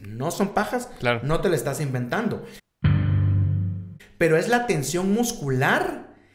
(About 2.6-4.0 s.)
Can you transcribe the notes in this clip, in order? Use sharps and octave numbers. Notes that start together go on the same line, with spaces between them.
G2 D3 F3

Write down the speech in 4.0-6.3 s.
Pero es la tensión muscular